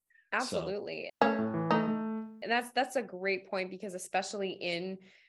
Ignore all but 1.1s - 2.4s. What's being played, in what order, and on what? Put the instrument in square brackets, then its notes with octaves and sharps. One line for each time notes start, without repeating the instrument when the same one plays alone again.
[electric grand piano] A3 [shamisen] C#4
[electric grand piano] A2
E3
[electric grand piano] A3 [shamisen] D#4
[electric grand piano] A3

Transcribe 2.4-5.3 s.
and that's that's a great point because especially in